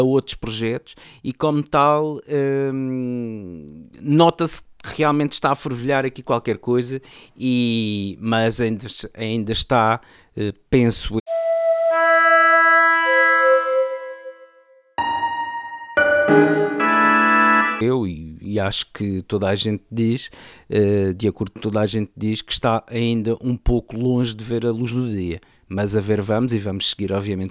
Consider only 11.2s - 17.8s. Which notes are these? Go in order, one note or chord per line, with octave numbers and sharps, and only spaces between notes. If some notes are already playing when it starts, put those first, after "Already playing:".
E5
E4
C5
A#5
D5 F#6
D#3 G#3 D4 G#4
A3 D4 E4 B4 E5 G#5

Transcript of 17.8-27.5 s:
eu, e, e acho que toda a gente diz, eh, de acordo com toda a gente diz, que está ainda um pouco longe de ver a luz do dia. Mas a ver vamos, e vamos seguir obviamente